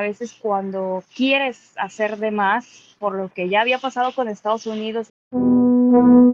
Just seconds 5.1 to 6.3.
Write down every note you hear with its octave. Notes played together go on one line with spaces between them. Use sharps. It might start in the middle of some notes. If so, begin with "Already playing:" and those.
E2 B2 G3 B3
A2 F3 B3